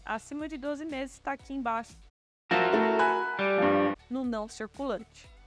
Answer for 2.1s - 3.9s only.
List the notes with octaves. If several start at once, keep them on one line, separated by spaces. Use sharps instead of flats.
F3 F#4 A#4 E5
A3 E4
G#5 B5 F#6
G3
G2 F3